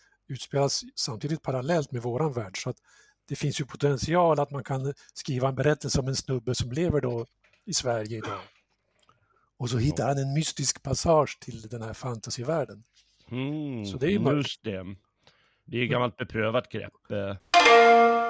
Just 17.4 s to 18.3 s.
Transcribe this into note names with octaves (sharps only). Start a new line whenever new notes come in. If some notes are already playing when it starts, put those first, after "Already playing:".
F4
D4
A#3